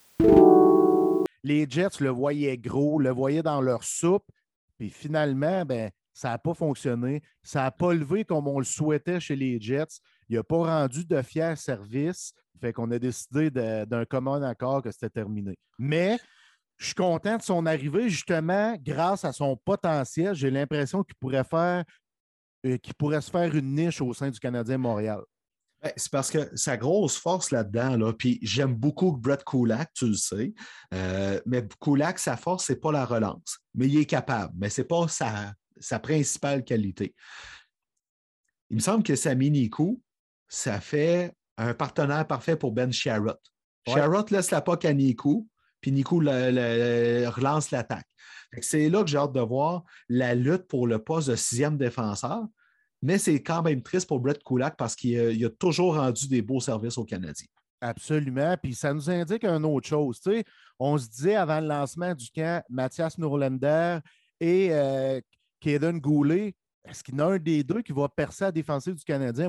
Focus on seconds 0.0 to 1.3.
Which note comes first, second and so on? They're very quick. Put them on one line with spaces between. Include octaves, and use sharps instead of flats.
E4 A4 G4 D#4 F#4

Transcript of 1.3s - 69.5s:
les Jets le voyaient gros, le voyaient dans leur soupe. Puis finalement, ben, ça n'a pas fonctionné. Ça n'a pas levé comme on le souhaitait chez les Jets. Il n'a pas rendu de fiers services. Fait qu'on a décidé d'un commun accord que c'était terminé. Mais je suis content de son arrivée, justement, grâce à son potentiel. J'ai l'impression qu'il pourrait faire euh, qu'il pourrait se faire une niche au sein du Canadien Montréal. Ben, c'est parce que sa grosse force là-dedans, là, puis j'aime beaucoup Brett Kulak, tu le sais, euh, mais Kulak, sa force, c'est pas la relance. Mais il est capable, mais c'est pas sa, sa principale qualité. Il me semble que Sami Nikou, ça fait un partenaire parfait pour Ben Sherrod. Sherrod laisse la POC à Nikou, puis Nikou relance l'attaque. C'est là que j'ai hâte de voir la lutte pour le poste de sixième défenseur, mais c'est quand même triste pour Brett Kulak parce qu'il a, toujours rendu des beaux services aux Canadiens. Absolument. Puis ça nous indique une autre chose. on se disait avant le lancement du camp, Mathias Nourlander et euh, Kaden Goulet, est-ce qu'il y en a un des deux qui va percer à la défensive du Canadien?